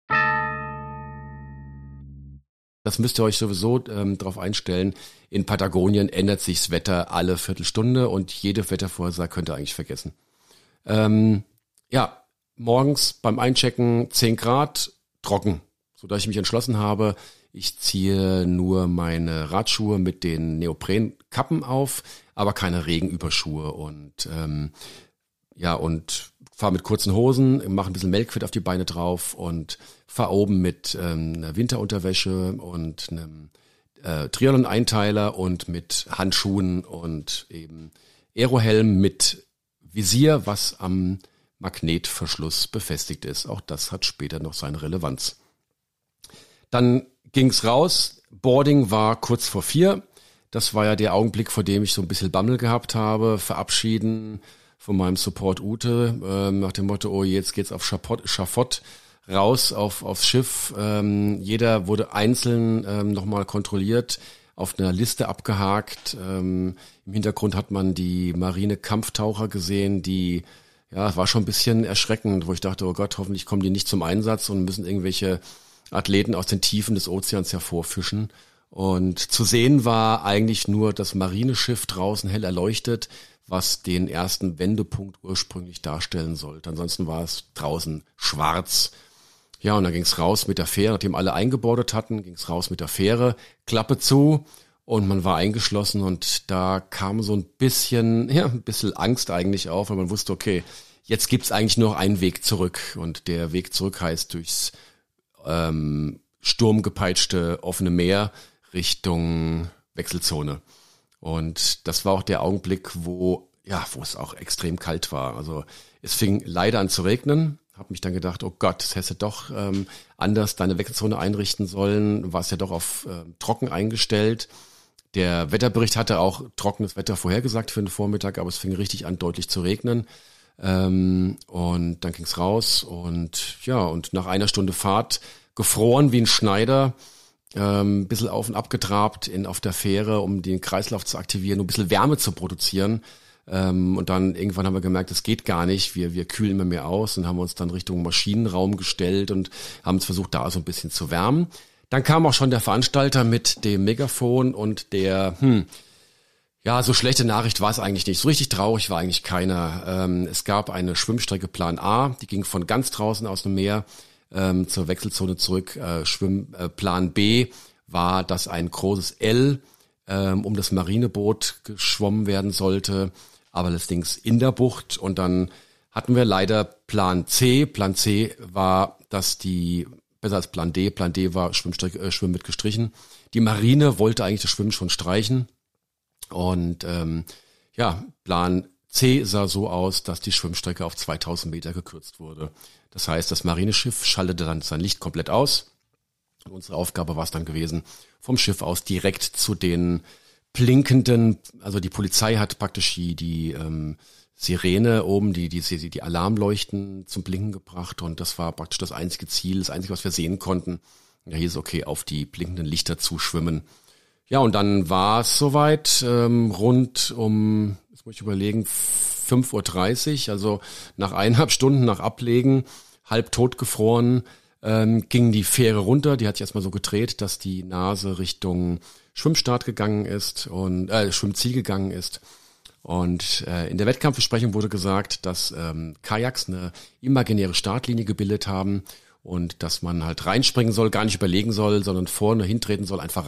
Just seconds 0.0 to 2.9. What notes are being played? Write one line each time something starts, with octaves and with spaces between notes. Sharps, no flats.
C#2 A3 A4 D#5 A5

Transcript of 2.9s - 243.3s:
Das müsst ihr euch sowieso ähm, darauf einstellen. In Patagonien ändert sich das Wetter alle Viertelstunde und jede Wettervorhersage könnt ihr eigentlich vergessen. Ähm, ja, morgens beim Einchecken 10 Grad, trocken, so dass ich mich entschlossen habe, ich ziehe nur meine Radschuhe mit den Neoprenkappen auf, aber keine Regenüberschuhe und ähm, ja und fahre mit kurzen Hosen, mache ein bisschen Melkfett auf die Beine drauf und fahre oben mit ähm, einer Winterunterwäsche und einem äh, Triathlon-Einteiler und mit Handschuhen und eben Aerohelm mit Visier, was am Magnetverschluss befestigt ist. Auch das hat später noch seine Relevanz. Dann ging's raus. Boarding war kurz vor vier. Das war ja der Augenblick, vor dem ich so ein bisschen Bammel gehabt habe. Verabschieden von meinem Support Ute äh, nach dem Motto, oh, jetzt geht's auf Schafott, Schafott raus auf, aufs Schiff. Ähm, jeder wurde einzeln ähm, nochmal kontrolliert, auf einer Liste abgehakt. Ähm, Im Hintergrund hat man die Marine-Kampftaucher gesehen, die, ja, war schon ein bisschen erschreckend, wo ich dachte, oh Gott, hoffentlich kommen die nicht zum Einsatz und müssen irgendwelche Athleten aus den Tiefen des Ozeans hervorfischen. Und zu sehen war eigentlich nur das Marineschiff draußen hell erleuchtet, was den ersten Wendepunkt ursprünglich darstellen sollte. Ansonsten war es draußen schwarz. Ja, und dann ging's raus mit der Fähre, nachdem alle eingebordet hatten, ging's raus mit der Fähre, Klappe zu. Und man war eingeschlossen. Und da kam so ein bisschen, ja, ein bisschen Angst eigentlich auf, weil man wusste, okay, jetzt gibt's eigentlich nur einen Weg zurück. Und der Weg zurück heißt durchs ähm, sturmgepeitschte offene Meer Richtung Wechselzone. Und das war auch der Augenblick, wo ja, wo es auch extrem kalt war. Also es fing leider an zu regnen habe mich dann gedacht, oh Gott, das hätte doch ähm, anders deine Wechselzone einrichten sollen. Du warst ja doch auf äh, trocken eingestellt. Der Wetterbericht hatte auch trockenes Wetter vorhergesagt für den Vormittag, aber es fing richtig an, deutlich zu regnen. Ähm, und dann ging's raus und ja, und nach einer Stunde Fahrt gefroren wie ein Schneider, ähm, bisschen auf und ab getrabt in, auf der Fähre, um den Kreislauf zu aktivieren, um ein bisschen Wärme zu produzieren. Ähm, und dann irgendwann haben wir gemerkt, es geht gar nicht. Wir, wir kühlen immer mehr aus und haben uns dann Richtung Maschinenraum gestellt und haben es versucht, da so ein bisschen zu wärmen. Dann kam auch schon der Veranstalter mit dem Megafon und der, hm, ja, so schlechte Nachricht war es eigentlich nicht. So richtig traurig war eigentlich keiner. Ähm, es gab eine Schwimmstrecke Plan A, die ging von ganz draußen aus dem Meer ähm, zur Wechselzone zurück. Äh, Schwimm, äh, Plan B war, dass ein großes L ähm, um das Marineboot geschwommen werden sollte, aber allerdings in der Bucht. Und dann hatten wir leider Plan C. Plan C war, dass die besser als Plan D. Plan D war Schwimmstrecke, äh, Schwimmen mit gestrichen. Die Marine wollte eigentlich das Schwimmen schon streichen. Und ähm, ja, Plan C sah so aus, dass die Schwimmstrecke auf 2000 Meter gekürzt wurde. Das heißt, das Marineschiff schaltete dann sein Licht komplett aus. Und unsere Aufgabe war es dann gewesen, vom Schiff aus direkt zu den blinkenden, also die Polizei hat praktisch die, die ähm, Sirene oben, die, die, die Alarmleuchten zum Blinken gebracht und das war praktisch das einzige Ziel, das einzige, was wir sehen konnten. Da hieß es, okay, auf die blinkenden Lichter zu schwimmen. Ja, und dann war es soweit, ähm, rund um, jetzt muss ich überlegen, 5.30 Uhr, also nach eineinhalb Stunden nach Ablegen, halb tot gefroren, ähm, ging die Fähre runter, die hat sich erstmal so gedreht, dass die Nase Richtung Schwimmstart gegangen ist und äh, Schwimmziel gegangen ist. Und äh, in der Wettkampfbesprechung wurde gesagt, dass ähm, Kajaks eine imaginäre Startlinie gebildet haben und dass man halt reinspringen soll, gar nicht überlegen soll, sondern vorne hintreten soll, einfach